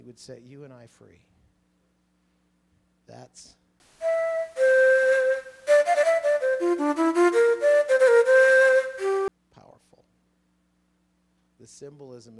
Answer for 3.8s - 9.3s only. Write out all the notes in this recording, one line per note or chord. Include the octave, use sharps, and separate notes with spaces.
E5
C5
D5
F5
D5
E5
D5
C5
F4
D4
E4
F4
A#4
D5
C5
C5
A#4
C5
G4